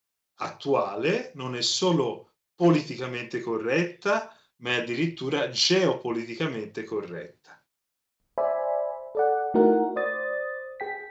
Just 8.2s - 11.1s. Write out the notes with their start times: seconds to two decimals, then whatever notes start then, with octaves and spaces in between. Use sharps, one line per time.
8.38 C5 D5 E5 G#5 B5
9.15 A4 D5 F#5
9.54 A3 D#4 E4 F#4 A#4 F#5
9.96 C5 D5 D#6 A6
10.80 G#4 G5 B6